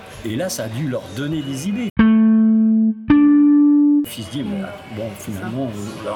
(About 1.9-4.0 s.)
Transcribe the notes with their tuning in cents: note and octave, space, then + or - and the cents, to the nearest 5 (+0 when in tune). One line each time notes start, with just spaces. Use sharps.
A3 +5
D4 -10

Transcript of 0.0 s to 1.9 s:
et là, ça a dû leur donner des idées.